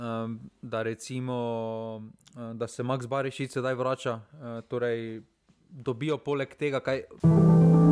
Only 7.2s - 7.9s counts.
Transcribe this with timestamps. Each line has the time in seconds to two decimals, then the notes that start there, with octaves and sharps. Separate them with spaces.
7.23 E3
7.31 A3
7.36 G3
7.48 A3
7.61 C4
7.73 D4